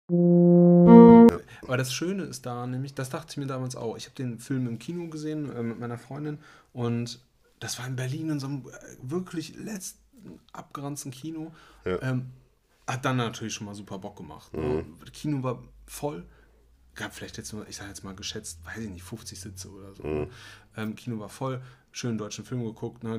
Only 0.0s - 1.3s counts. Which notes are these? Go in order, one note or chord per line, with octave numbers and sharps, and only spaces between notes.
F3
A#3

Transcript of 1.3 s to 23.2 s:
Ja. Aber das Schöne ist da nämlich, das dachte ich mir damals auch. Ich habe den Film im Kino gesehen äh, mit meiner Freundin und das war in Berlin in so einem äh, wirklich letzten abgeranzten Kino. Ja. Ähm, hat dann natürlich schon mal super Bock gemacht. Ne? Das Kino war voll. Gab vielleicht jetzt nur, ich sage jetzt mal geschätzt, weiß ich nicht, 50 Sitze oder so. Ähm, Kino war voll, schönen deutschen Film geguckt, ne?